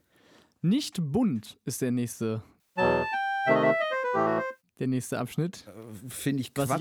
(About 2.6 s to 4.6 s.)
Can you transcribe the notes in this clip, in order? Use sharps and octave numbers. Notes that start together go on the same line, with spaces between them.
E2 B2 F#3 A5
G5
C3 D#3 A3 E5
D#5
E5
D#5
C5
B4
A2 E3 A3 G4
F#4
C5